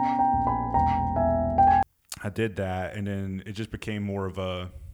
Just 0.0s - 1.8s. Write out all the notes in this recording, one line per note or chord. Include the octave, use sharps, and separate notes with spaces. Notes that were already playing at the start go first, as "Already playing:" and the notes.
Already playing: B2 C#4 G5 A#5
G5 A#5
A#1
G#5 B5
E1 G5 A#5
E2 E5 G#5
G5
G#5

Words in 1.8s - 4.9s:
I did that. And then it just became more of a